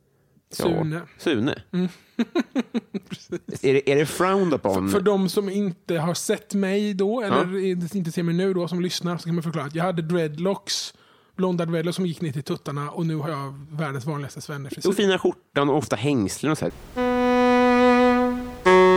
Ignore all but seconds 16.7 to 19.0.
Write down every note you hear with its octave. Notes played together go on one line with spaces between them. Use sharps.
B3
F#3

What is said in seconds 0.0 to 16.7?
Sune. Sune. är, det, är det frowned upon? För de som inte har sett mig då, eller inte ser mig nu då, som lyssnar, så kan man förklara att jag hade dreadlocks, blonda dreadlocks som gick ner till tuttarna och nu har jag världens vanligaste svennefrisyr. Och fina skjortan och ofta hängslen och så här.